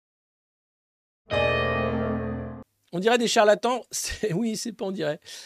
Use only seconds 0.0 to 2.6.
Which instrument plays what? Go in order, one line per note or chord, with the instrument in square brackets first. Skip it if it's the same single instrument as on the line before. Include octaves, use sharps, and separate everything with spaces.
[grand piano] E1 G#4 D5 [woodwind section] D#3 A#3 [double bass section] A3 C4 [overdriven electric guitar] D#5